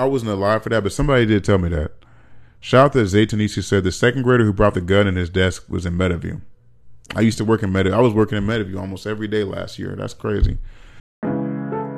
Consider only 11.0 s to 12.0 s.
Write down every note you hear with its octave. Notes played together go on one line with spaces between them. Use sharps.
C#3 E3 G#3
A4